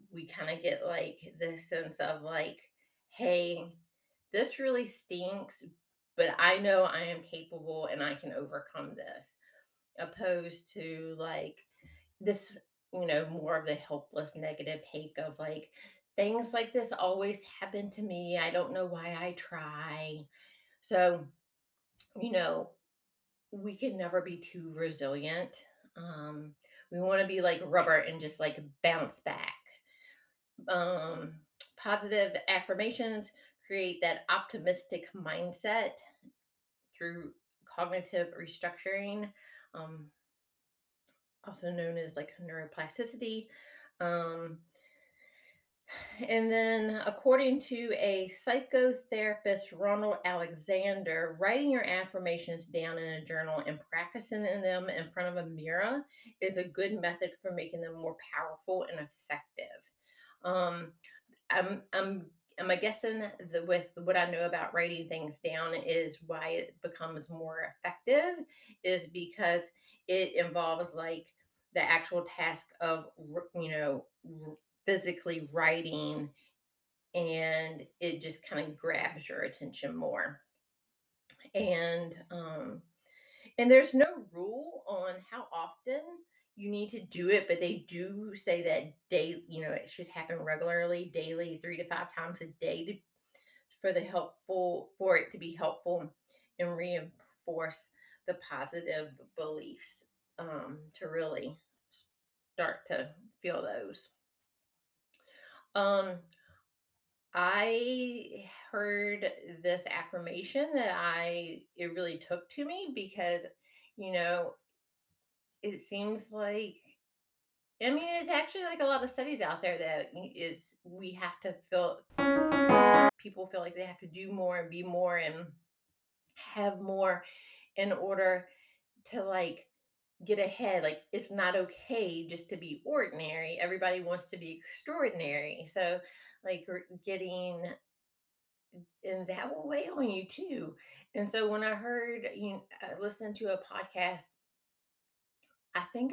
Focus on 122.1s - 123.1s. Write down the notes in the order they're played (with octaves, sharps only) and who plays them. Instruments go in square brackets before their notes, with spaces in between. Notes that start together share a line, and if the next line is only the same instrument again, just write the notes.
[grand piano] C#4
D#4
C#4
[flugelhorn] G#3 [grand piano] B3
[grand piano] C#4